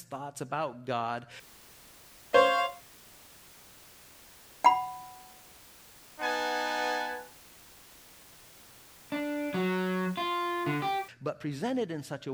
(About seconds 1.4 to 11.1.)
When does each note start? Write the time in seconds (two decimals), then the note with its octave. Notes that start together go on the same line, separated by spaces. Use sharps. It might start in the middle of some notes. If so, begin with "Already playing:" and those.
2.34 C5 C#5 F5
4.64 F#5 B5
6.20 B3 D#4 B4 F#5 G#5 A5
9.12 D4
9.54 F#3
10.17 F4
10.66 D3
10.82 G4